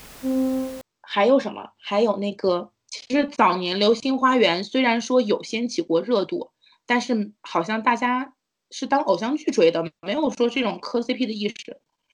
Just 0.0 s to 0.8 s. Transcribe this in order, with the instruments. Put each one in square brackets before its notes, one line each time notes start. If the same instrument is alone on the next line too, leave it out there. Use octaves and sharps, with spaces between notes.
[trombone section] C4